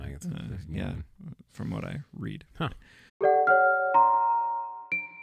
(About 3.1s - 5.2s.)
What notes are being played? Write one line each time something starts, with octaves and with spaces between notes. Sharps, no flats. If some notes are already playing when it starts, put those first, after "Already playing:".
G4 A4 D5 F#5
C#5 F#5 F6
A#5 C6
D7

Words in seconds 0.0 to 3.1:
I guess. Uh, yeah, one. from what I read. Huh.